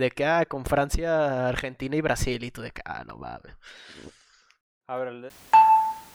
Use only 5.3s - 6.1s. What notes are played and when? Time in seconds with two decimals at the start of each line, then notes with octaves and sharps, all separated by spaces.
5.53 A5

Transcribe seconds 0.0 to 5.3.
de que, ah, con Francia, Argentina y Brasil y tú de que, ah, no mames. Ahora,